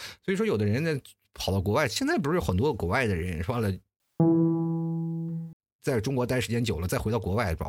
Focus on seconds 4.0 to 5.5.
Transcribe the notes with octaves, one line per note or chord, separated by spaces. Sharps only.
E3